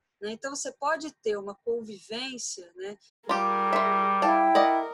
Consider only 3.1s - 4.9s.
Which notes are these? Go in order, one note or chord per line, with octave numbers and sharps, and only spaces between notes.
G3 F4 G4 G#4 A#4
F4 E5
E4 F5 G5 A5
A#4 D5 D#5 F#5